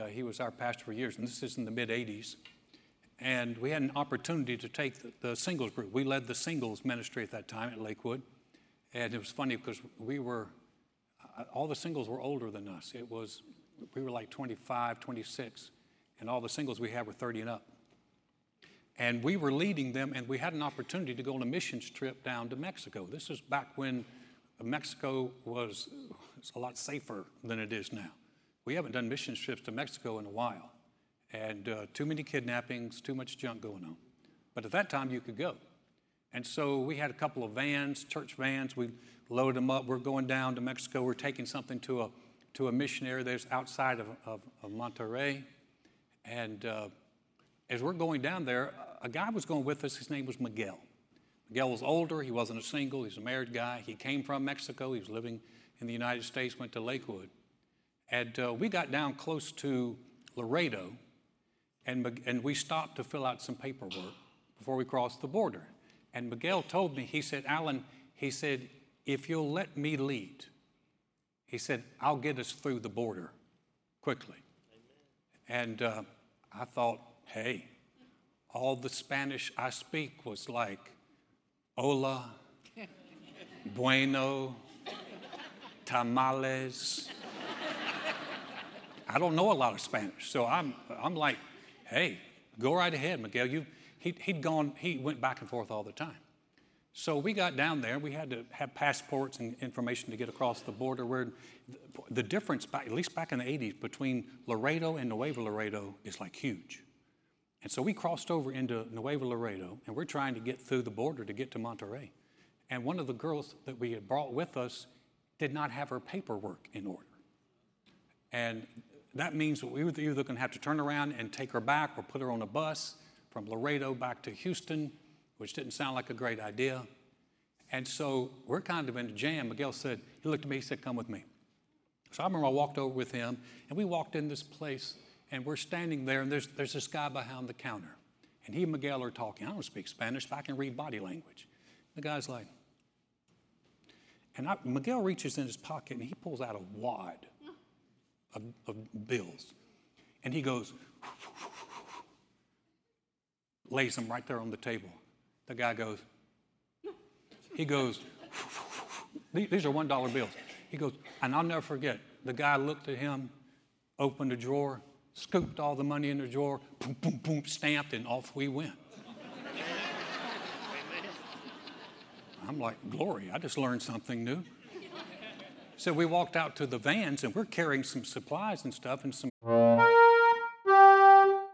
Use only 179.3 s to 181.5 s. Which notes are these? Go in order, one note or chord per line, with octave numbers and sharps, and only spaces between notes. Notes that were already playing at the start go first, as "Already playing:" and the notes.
A#2
A#4
G4